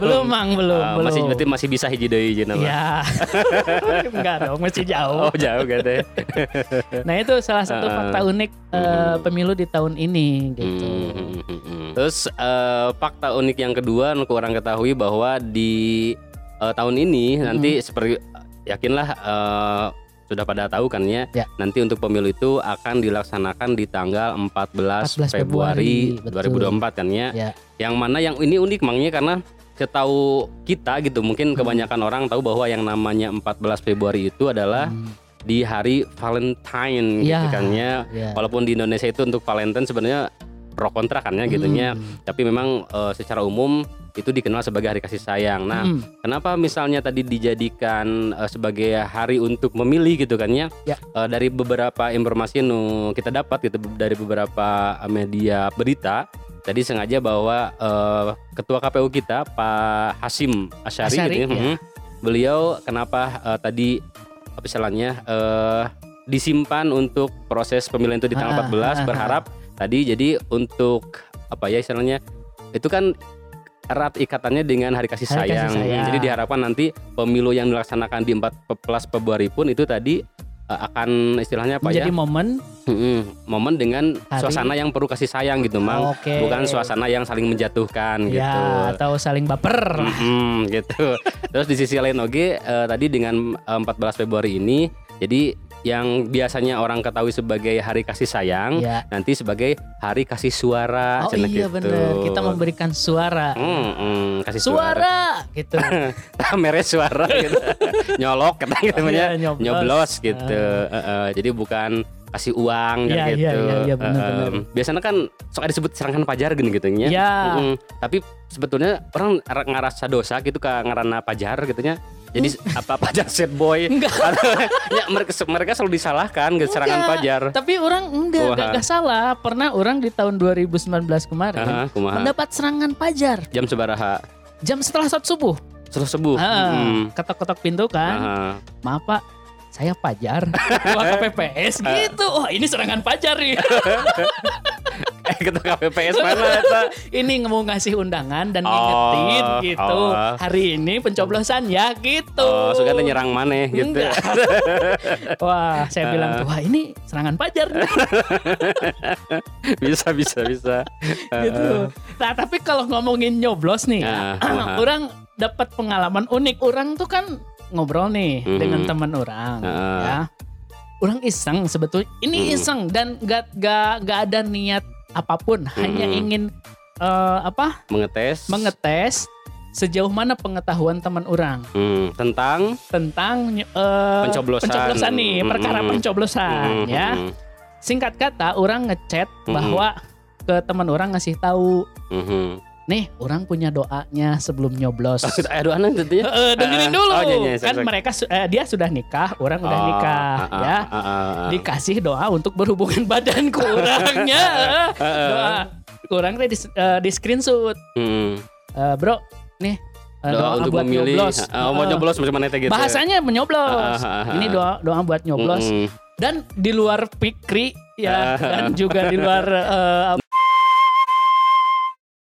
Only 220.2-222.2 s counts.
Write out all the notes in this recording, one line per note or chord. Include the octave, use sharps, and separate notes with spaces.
C6
C6